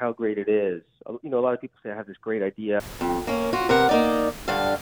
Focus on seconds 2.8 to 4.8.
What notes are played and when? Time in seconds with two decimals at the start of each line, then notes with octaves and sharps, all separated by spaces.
3.01 F2
3.27 A#3 C#4
3.53 F4 F#4
3.69 C3 A#4 B4 F#5
3.89 A#3 D#4 D5
4.48 G2 D3 F5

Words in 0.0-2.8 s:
how great it is. You know, a lot of people say, "I have this great idea.